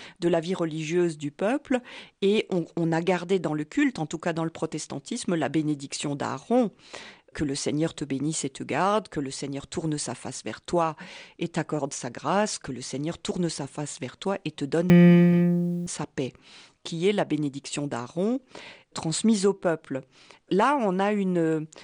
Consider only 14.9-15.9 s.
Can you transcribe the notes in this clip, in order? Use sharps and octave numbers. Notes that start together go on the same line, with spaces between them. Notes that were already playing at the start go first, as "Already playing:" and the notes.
Already playing: F3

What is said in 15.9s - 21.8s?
sa paix, qui est la bénédiction d'Aaron transmise au peuple. Là, on a une,